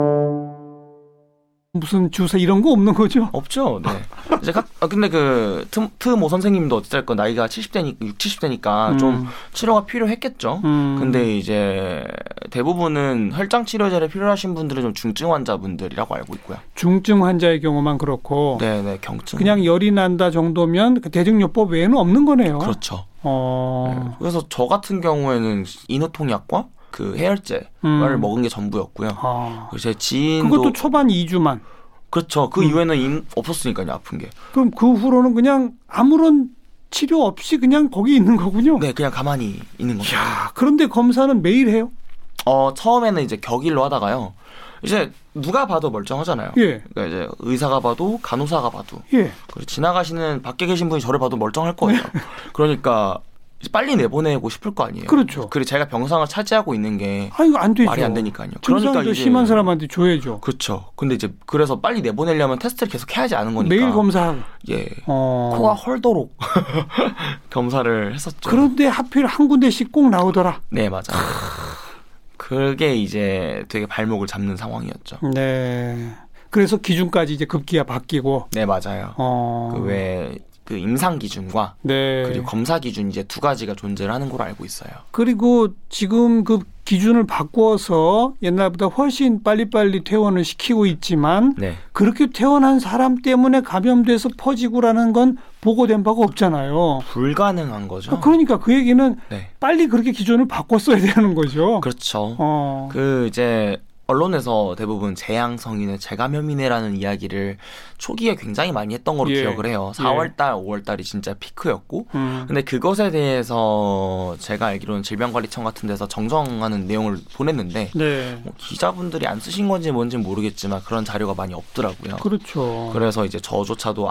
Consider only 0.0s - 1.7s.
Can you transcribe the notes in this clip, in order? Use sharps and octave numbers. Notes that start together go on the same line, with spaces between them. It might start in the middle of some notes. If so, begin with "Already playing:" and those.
Already playing: D3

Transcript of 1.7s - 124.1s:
무슨 주사 이런 거 없는 거죠? 없죠. 네. 이제 각 아, 근데 그 트모 선생님도 어쨌든 나이가 70대니까 6, 70대니까 음. 좀 치료가 필요했겠죠. 음. 근데 이제 대부분은 혈장 치료제를 필요하신 분들은 좀 중증 환자분들이라고 알고 있고요. 중증 환자의 경우만 그렇고 네, 네. 경증. 그냥 열이 난다 정도면 그 대증요법 외에는 없는 거네요. 그렇죠. 어. 네. 그래서 저 같은 경우에는 인후통약과 그 해열제를 음. 먹은 게 전부였고요. 아. 제 지인도 그것도 초반 2주만. 그렇죠. 그 음. 이후에는 없었으니까요, 아픈 게. 그럼 그 후로는 그냥 아무런 치료 없이 그냥 거기 있는 거군요. 네, 그냥 가만히 있는 거죠. 야, 그런데 검사는 매일 해요? 어, 처음에는 이제 격일로 하다가요. 이제 누가 봐도 멀쩡하잖아요. 예. 그러니까 이제 의사가 봐도 간호사가 봐도. 예. 그리고 지나가시는 밖에 계신 분이 저를 봐도 멀쩡할 거예요. 그러니까 빨리 내보내고 싶을 거 아니에요. 그렇죠. 그리고 제가 병상을 차지하고 있는 게 아, 이거 안 되죠. 말이 안 되니까요. 그러니까 이제 심한 사람한테 줘야죠. 그렇죠. 근데 이제 그래서 빨리 내보내려면 테스트를 계속 해야지 않은 거니까. 매일 검사. 예. 어. 코가 헐도록 검사를 했었죠. 그런데 하필 한 군데씩 꼭 나오더라. 네, 맞아요. 그게 이제 되게 발목을 잡는 상황이었죠. 네. 그래서 기준까지 이제 급기야 바뀌고. 네, 맞아요. 어. 그왜 그 임상 기준과 네. 그리고 검사 기준 이제 두 가지가 존재를 하는 걸로 알고 있어요. 그리고 지금 그 기준을 바꾸어서 옛날보다 훨씬 빨리빨리 퇴원을 시키고 있지만 네. 그렇게 퇴원한 사람 때문에 감염돼서 퍼지고라는 건 보고된 바가 없잖아요. 불가능한 거죠. 아, 그러니까 그 얘기는 네. 빨리 그렇게 기준을 바꿨어야 되는 거죠. 그렇죠. 어. 그 이제 언론에서 대부분 재앙성이네, 재감염이네라는 이야기를 초기에 굉장히 많이 했던 걸로 예. 기억을 해요. 4월달, 예. 5월달이 진짜 피크였고, 음. 근데 그것에 대해서 제가 알기로는 질병관리청 같은 데서 정정하는 내용을 보냈는데, 네. 뭐 기자분들이 안 쓰신 건지 뭔지 모르겠지만 그런 자료가 많이 없더라고요. 그렇죠. 그래서 이제 저조차도